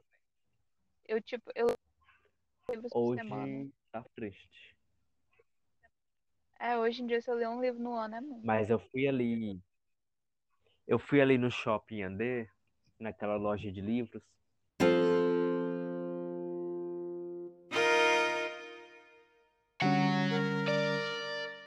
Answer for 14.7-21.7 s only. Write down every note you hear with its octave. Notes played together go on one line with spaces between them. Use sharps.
F3 C4 F4 A4
D#4 F4 A#4
D3 G3 C#4 C#5 F#5
A#4
D5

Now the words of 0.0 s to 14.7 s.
assim. Eu, tipo, eu semana. Hoje tá triste. É, hoje em dia, se eu ler um livro no ano, é muito. Mas eu fui ali. Eu fui ali no shopping Andê, naquela loja de livros.